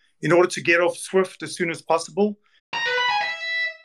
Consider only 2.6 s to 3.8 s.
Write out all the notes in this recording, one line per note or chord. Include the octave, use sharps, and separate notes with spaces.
A#5
B4
B5
G#5
E5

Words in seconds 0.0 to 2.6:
in order to get off SWIFT as soon as possible.